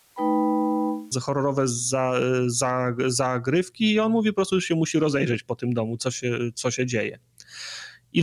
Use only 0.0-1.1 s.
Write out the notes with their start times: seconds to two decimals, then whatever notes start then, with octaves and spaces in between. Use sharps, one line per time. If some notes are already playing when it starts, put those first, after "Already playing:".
0.16 A3 D#4 B4 G5 B5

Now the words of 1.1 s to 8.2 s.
horrorowe za, za, zagrywki i on mówi po prostu, że się musi rozejrzeć po tym domu, co się, co się dzieje. I